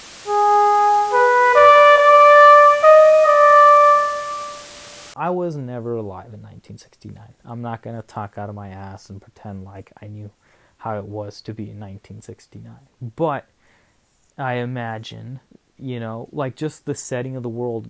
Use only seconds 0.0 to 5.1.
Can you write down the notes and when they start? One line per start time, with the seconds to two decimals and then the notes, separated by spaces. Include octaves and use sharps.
0.27 G#4
1.13 B4
1.55 D5
1.98 D5
2.83 D#5
3.26 D5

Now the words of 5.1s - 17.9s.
I was never alive in 1969. I'm not going to talk out of my ass and pretend like I knew how it was to be in 1969. But I imagine, you know, like just the setting of the world.